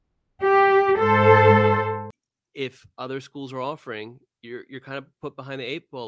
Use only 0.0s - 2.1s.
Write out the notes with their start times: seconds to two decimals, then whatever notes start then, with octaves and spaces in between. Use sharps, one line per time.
0.42 G4
0.98 G#2 A4 C5